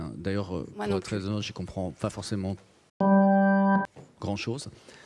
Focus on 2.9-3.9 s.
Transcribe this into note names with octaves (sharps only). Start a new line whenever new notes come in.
G3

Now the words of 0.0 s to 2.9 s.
Hein. D'ailleurs, euh, pour être très honnête, je comprends pas forcément